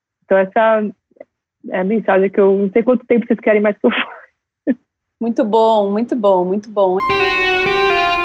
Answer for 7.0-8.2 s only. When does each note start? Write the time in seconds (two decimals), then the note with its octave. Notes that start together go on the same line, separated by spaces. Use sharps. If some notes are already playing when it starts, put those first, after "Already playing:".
Already playing: C6
7.10 G4
7.20 F#4
7.66 G4
7.90 F4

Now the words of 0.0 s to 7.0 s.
Então, essa é a mensagem que eu não sei quanto tempo vocês querem mais que eu. Muito bom, muito bom, muito bom.